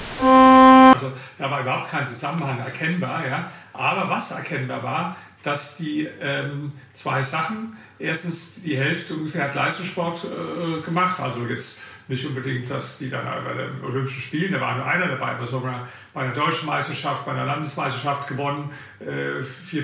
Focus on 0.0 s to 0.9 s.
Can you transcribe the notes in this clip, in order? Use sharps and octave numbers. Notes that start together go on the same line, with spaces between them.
C4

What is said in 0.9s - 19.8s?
also da war überhaupt kein Zusammenhang erkennbar. Ja. Aber was erkennbar war, dass die ähm, zwei Sachen, erstens die Hälfte ungefähr hat Leistungssport äh, gemacht, also jetzt nicht unbedingt, dass die dann bei den Olympischen Spielen, da war nur einer dabei, aber sogar bei einer deutschen Meisterschaft, bei einer Landesmeisterschaft gewonnen, äh, vier,